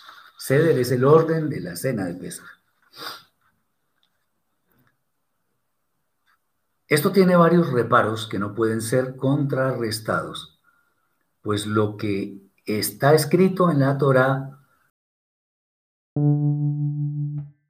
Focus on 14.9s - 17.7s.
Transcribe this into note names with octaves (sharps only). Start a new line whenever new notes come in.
D3